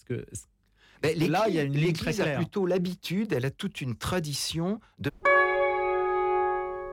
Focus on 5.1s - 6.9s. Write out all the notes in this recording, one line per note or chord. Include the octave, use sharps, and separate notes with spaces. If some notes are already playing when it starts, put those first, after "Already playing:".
F#4 G#4 C#5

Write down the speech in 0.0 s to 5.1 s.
que là, il y a une L'Église a plutôt l'habitude, elle a toute une tradition de